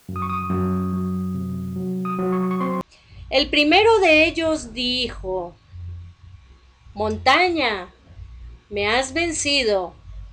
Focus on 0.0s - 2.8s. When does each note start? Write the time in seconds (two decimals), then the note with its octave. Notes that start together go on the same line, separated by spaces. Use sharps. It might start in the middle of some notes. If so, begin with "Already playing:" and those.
0.09 F#2
0.16 D#6
0.22 C#6
0.30 D#6
0.50 F#2
0.93 F#3
1.34 C3
1.76 F#3
2.05 D#6
2.18 F#3
2.32 C#6
2.51 C#6
2.61 C4 C6